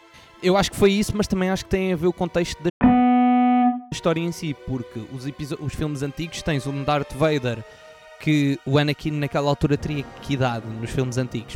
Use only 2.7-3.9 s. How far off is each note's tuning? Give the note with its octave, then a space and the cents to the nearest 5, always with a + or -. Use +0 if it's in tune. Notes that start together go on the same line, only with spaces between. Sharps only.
B3 +5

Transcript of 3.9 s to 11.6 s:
história em si, porque os, os filmes antigos tens um Darth Vader que o Anakin naquela altura teria que idade nos filmes antigos?